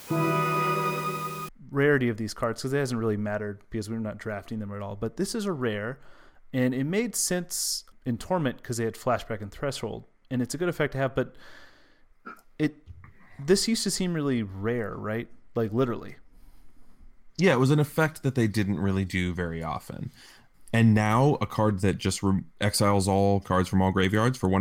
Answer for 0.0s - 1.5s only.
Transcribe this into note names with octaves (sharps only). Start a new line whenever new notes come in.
D#3 E3 F#3 G3 E4 B4 D#6